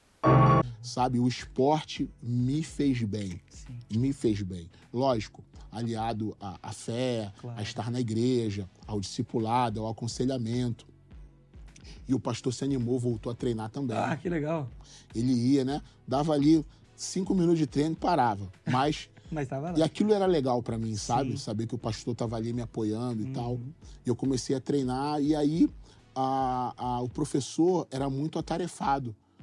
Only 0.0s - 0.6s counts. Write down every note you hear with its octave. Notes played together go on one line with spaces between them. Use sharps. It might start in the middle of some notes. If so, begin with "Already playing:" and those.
C2 C3 D#3 A3 C#6
C#6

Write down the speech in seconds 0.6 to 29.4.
sabe? O esporte me fez bem, Sim. me fez bem. Lógico, aliado à, à fé, Claro. a estar na igreja, ao discipulado, ao aconselhamento. E o pastor se animou, voltou a treinar também. Ah, que legal. Ele ia, né? Dava ali cinco minutos de treino e parava. Mas Mas tava e lá. aquilo era legal pra mim, sabe? Sim. Saber que o pastor tava ali me apoiando Uhum. e tal. E eu comecei a treinar, e aí a- a- o professor era muito atarefado,